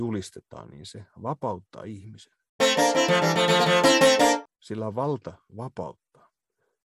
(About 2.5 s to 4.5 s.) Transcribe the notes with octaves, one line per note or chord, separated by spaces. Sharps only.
A3 C4
A#3 D4
C4 E4
F3 A3
E3 G3
F3 A3
F3 A3
A#3
F3 A3
C4 E4
A3 C4
A#3 D4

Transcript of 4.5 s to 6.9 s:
Sillä on valta vapauttaa.